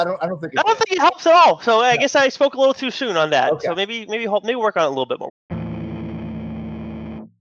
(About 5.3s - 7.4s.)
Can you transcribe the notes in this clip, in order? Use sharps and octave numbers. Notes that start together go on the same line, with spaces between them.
D#2 A2 E3 F3